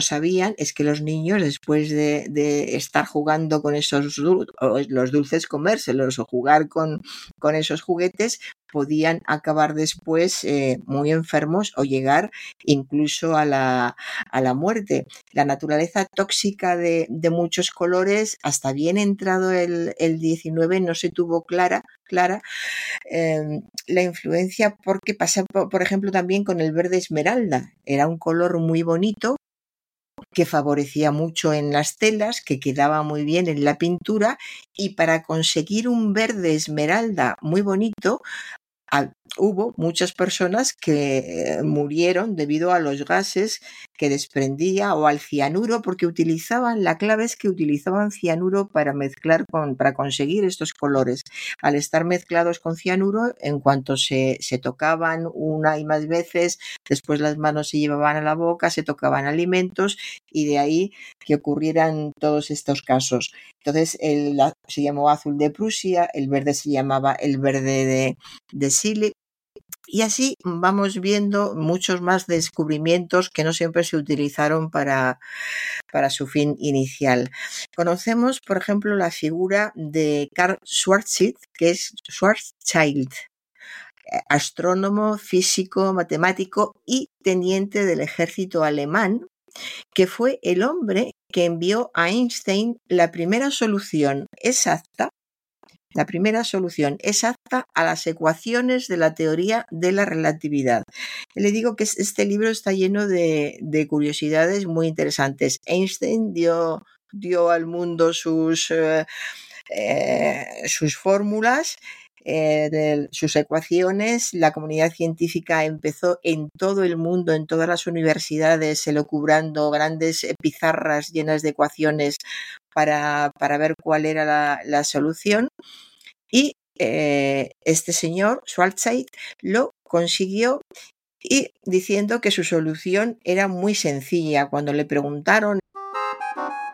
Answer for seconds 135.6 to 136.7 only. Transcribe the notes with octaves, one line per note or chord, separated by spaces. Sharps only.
G4
G#4 C5 A#5 E6
G5 G#5
C4 D4 D#4 F#4
G#5